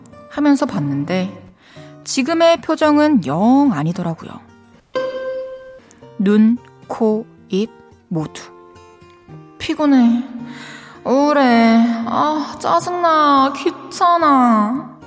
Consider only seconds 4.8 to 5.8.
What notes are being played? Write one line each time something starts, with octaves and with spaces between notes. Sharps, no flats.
C5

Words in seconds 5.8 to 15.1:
눈, 코, 입 모두. 피곤해. 우울해. 아, 짜증나. 귀찮아.